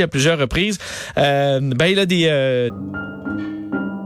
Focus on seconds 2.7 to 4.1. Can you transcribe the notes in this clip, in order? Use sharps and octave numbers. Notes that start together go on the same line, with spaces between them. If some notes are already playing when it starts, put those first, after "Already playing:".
Already playing: G2 D#6
D3
F6
G#2 F6
G3 F6